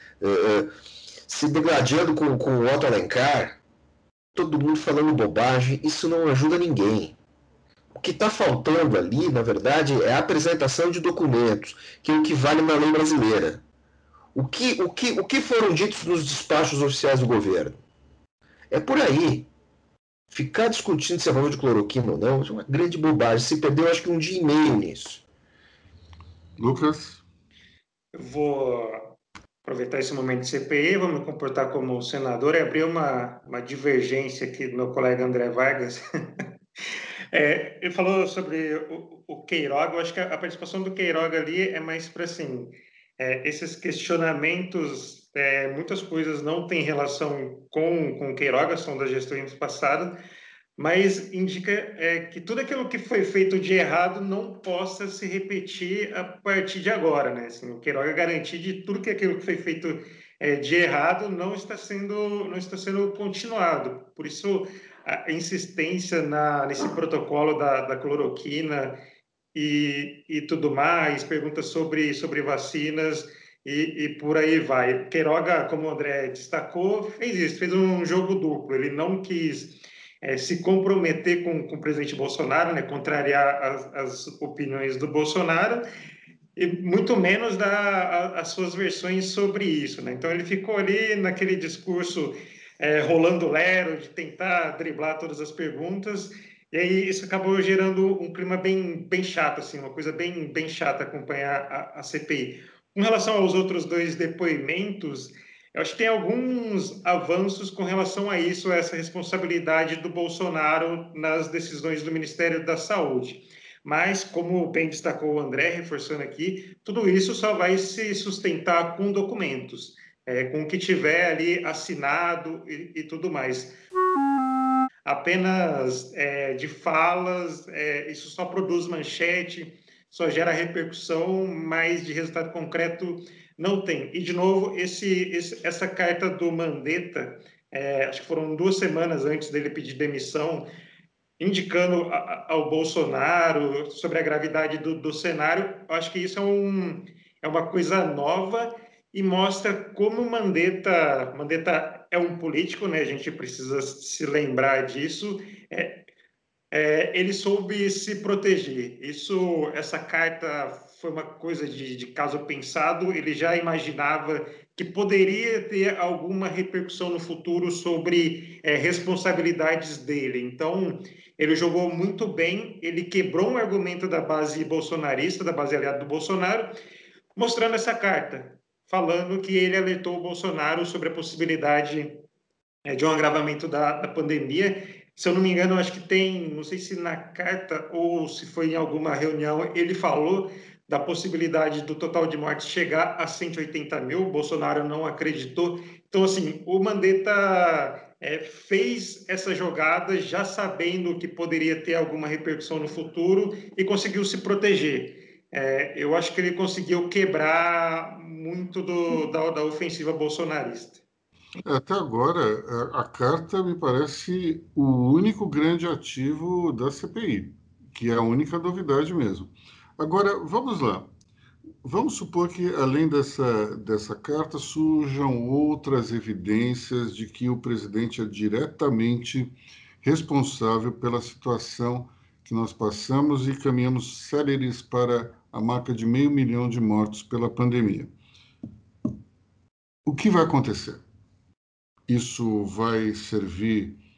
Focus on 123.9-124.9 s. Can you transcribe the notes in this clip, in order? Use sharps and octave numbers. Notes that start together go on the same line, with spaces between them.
F#4
C#4
C4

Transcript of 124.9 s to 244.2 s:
Apenas é, de falas, é, isso só produz manchete, só gera repercussão, mas de resultado concreto não tem. E, de novo, esse, esse essa carta do Mandetta, é, acho que foram duas semanas antes dele pedir demissão, indicando a, ao Bolsonaro sobre a gravidade do, do cenário, acho que isso é, um, é uma coisa nova e mostra como Mandetta, Mandetta é um político, né? A gente precisa se lembrar disso. É, é, ele soube se proteger. Isso, essa carta foi uma coisa de, de caso pensado. Ele já imaginava que poderia ter alguma repercussão no futuro sobre é, responsabilidades dele. Então, ele jogou muito bem. Ele quebrou um argumento da base bolsonarista, da base aliada do Bolsonaro, mostrando essa carta, falando que ele alertou o Bolsonaro sobre a possibilidade é, de um agravamento da, da pandemia se eu não me engano, acho que tem, não sei se na carta ou se foi em alguma reunião, ele falou da possibilidade do total de mortes chegar a 180 mil. Bolsonaro não acreditou. Então, assim, o Mandetta é, fez essa jogada já sabendo que poderia ter alguma repercussão no futuro e conseguiu se proteger. É, eu acho que ele conseguiu quebrar muito do, da, da ofensiva bolsonarista. Até agora, a, carta me parece o único grande ativo da CPI, que é a única novidade mesmo. Agora, vamos lá. Vamos supor que, além dessa, dessa carta, surjam outras evidências de que o presidente é diretamente responsável pela situação que nós passamos e caminhamos céleres para a marca de meio milhão de mortos pela pandemia. O que vai acontecer? isso vai servir